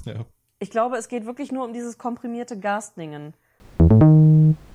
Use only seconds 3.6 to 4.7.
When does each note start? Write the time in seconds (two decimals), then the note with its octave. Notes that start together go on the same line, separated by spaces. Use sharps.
3.80 E2
3.91 A2
4.01 D#3